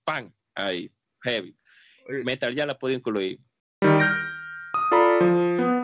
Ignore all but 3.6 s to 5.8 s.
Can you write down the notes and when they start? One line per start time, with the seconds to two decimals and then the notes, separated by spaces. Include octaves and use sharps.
3.82 D#3 G3
3.99 F6 G6 A#6 D7
4.74 D#6
4.91 F4 A4 D5 A#5 B5
5.21 F3
5.59 B3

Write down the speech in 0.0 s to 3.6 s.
Pan, ahí. Heavy. Oye, Metal ya la puedo incluir.